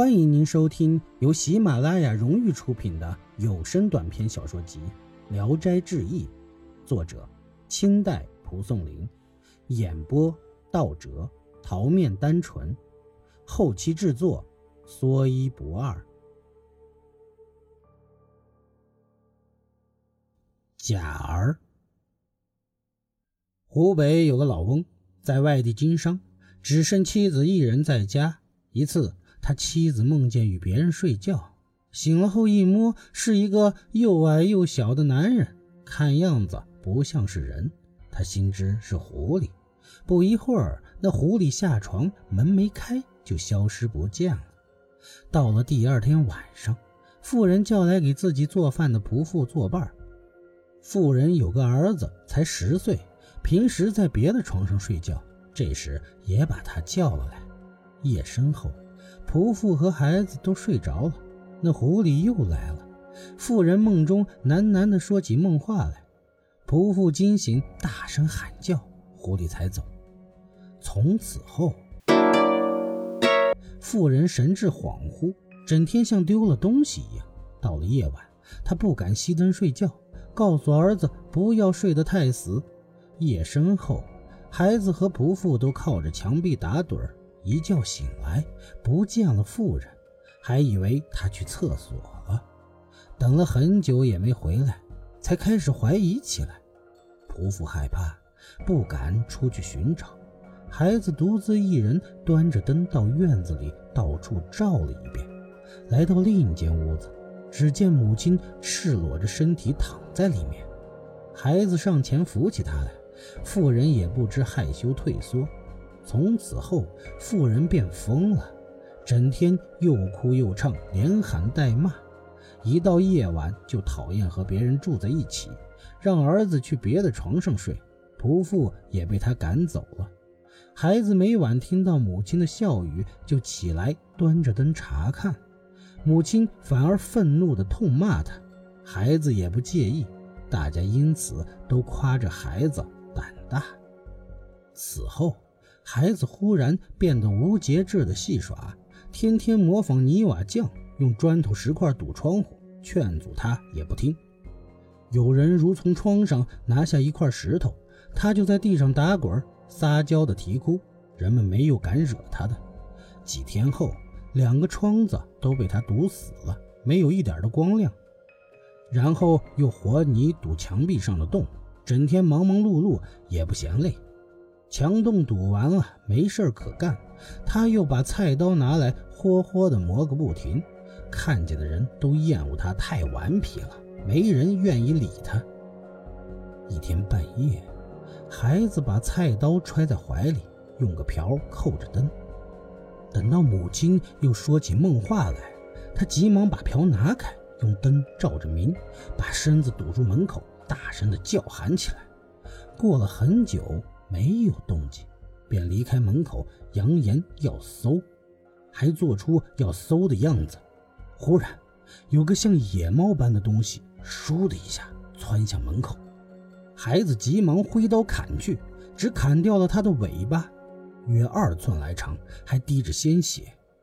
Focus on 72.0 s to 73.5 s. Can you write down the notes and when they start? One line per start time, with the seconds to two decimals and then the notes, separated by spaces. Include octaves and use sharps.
72.08 F#3 A#3 D4 E4
72.33 D5
73.22 A#4 C#5 E5 A#5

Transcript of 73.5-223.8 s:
妇人神志恍惚，整天像丢了东西一样。到了夜晚，她不敢熄灯睡觉，告诉儿子不要睡得太死。夜深后，孩子和仆妇都靠着墙壁打盹儿，一觉醒来，不见了妇人。还以为他去厕所了，等了很久也没回来，才开始怀疑起来。仆妇害怕，不敢出去寻找。孩子独自一人端着灯到院子里到处照了一遍，来到另一间屋子，只见母亲赤裸着身体躺在里面。孩子上前扶起她来，妇人也不知害羞退缩。从此后，妇人便疯了。整天又哭又唱，连喊带骂，一到夜晚就讨厌和别人住在一起，让儿子去别的床上睡，仆妇也被他赶走了。孩子每晚听到母亲的笑语，就起来端着灯查看，母亲反而愤怒地痛骂他，孩子也不介意，大家因此都夸着孩子胆大。此后，孩子忽然变得无节制地戏耍。天天模仿泥瓦匠，用砖头石块堵窗户，劝阻他也不听。有人如从窗上拿下一块石头，他就在地上打滚，撒娇的啼哭，人们没有敢惹他的。几天后，两个窗子都被他堵死了，没有一点的光亮。然后又和泥堵墙壁上的洞，整天忙忙碌碌也不嫌累。墙洞堵完了，没事可干，他又把菜刀拿来，霍霍的磨个不停。看见的人都厌恶他太顽皮了，没人愿意理他。一天半夜，孩子把菜刀揣在怀里，用个瓢扣着灯。等到母亲又说起梦话来，他急忙把瓢拿开，用灯照着明，把身子堵住门口，大声的叫喊起来。过了很久。没有动静，便离开门口，扬言要搜，还做出要搜的样子。忽然，有个像野猫般的东西，倏的一下窜向门口。孩子急忙挥刀砍去，只砍掉了它的尾巴，约二寸来长，还滴着鲜血。